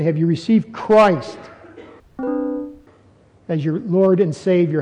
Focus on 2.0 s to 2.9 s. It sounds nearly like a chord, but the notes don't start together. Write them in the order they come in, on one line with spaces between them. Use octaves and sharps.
C4 B4 D4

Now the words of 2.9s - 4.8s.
as your Lord and Savior?